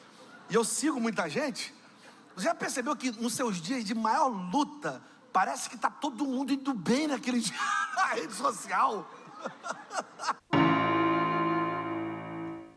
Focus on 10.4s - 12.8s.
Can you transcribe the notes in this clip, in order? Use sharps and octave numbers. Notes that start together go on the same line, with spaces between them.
A1 F4